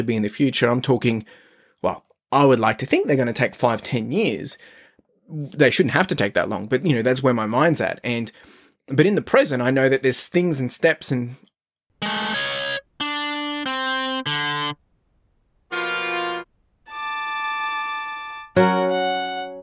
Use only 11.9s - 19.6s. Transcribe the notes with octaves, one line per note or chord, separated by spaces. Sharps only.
G#3 A3
C#5 D#5
D4
C4
D3
B2 F3 A#3 F4
A5 D6
F#3 C#4 F#4 A#4 F#5
F#5